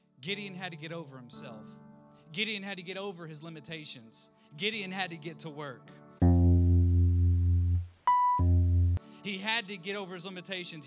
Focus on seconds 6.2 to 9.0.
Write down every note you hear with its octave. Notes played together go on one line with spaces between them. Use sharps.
F2
B5
F2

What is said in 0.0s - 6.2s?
Gideon had to get over himself. Gideon had to get over his limitations. Gideon had to get to work.